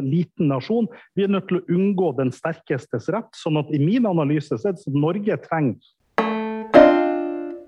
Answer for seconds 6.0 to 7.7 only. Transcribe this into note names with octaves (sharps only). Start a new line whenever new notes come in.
A3
C4 D4 F4 D#5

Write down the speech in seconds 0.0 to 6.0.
liten nasjon, vi er nødt til å unngå den sterkestes rett. sånn at i min analyse så er det at Norge trenger